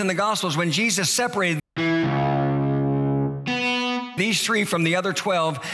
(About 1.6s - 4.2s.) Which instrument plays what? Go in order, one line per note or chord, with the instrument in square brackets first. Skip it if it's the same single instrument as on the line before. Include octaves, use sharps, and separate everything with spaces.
[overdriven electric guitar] E3
C#2
B3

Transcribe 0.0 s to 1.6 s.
in the Gospels when Jesus separated